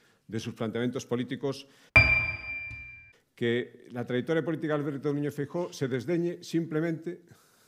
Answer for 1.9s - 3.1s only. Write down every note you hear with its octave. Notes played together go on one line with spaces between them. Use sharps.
D7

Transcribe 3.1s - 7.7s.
que la trayectoria política de Alberto Núñez Feijó se desdeñe simplemente